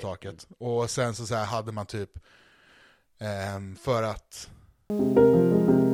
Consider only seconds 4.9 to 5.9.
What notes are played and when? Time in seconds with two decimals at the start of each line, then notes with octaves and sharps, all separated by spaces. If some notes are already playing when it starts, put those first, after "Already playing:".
Already playing: G#3
4.99 C3
5.16 C3 A#4
5.33 F3
5.51 G#3
5.68 C3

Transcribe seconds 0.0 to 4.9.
taket. Och sen så, så här hade man typ, ehm, för att